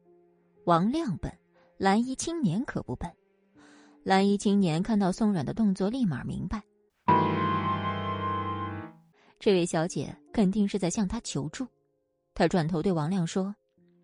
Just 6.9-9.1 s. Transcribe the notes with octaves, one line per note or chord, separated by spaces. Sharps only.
G2 D#3 E3 A3 F#4 B5 C6